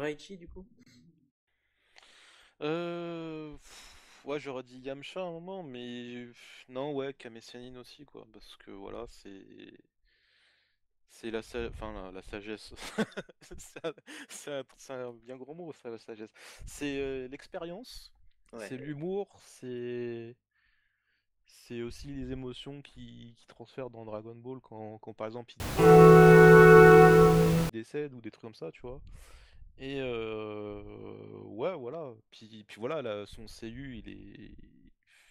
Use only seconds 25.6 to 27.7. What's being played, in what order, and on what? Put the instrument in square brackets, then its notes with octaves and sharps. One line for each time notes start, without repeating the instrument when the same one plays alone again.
[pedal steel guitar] E3 [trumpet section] F#4 [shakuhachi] A4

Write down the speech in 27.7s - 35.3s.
décède ou des trucs comme ça, tu vois. Et euh, ouais, voilà. Puis, puis voilà, là, son CU, il est,